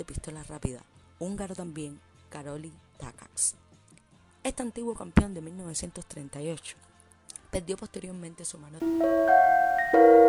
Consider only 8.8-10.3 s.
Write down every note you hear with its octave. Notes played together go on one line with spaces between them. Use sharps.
E4
C#5 E5
F5 F#5 G6
A#6
E4 A#4 B4 C#5 F5